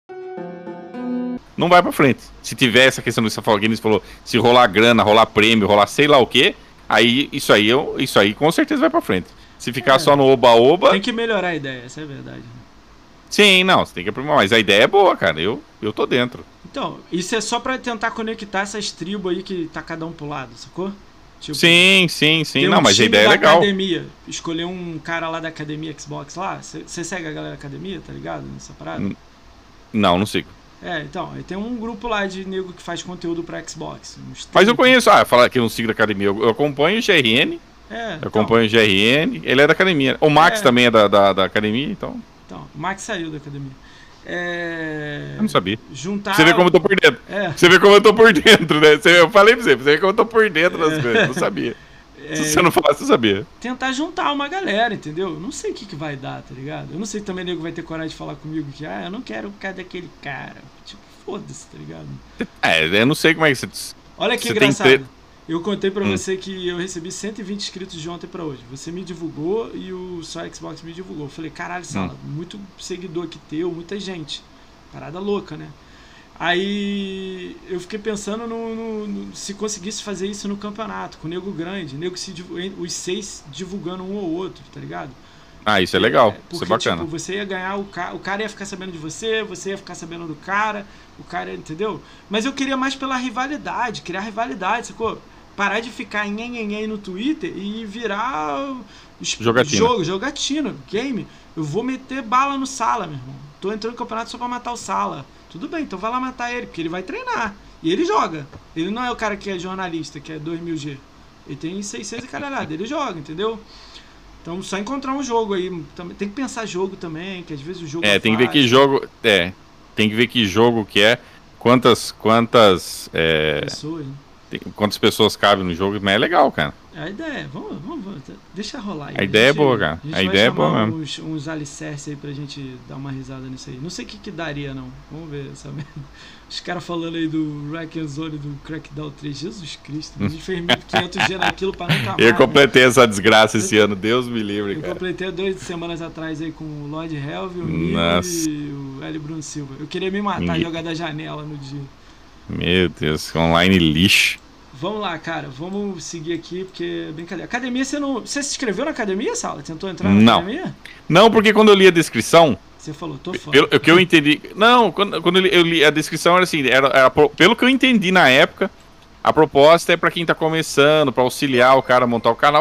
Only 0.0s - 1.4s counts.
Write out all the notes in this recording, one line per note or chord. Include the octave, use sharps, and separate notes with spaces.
F#4
F3
F3
B3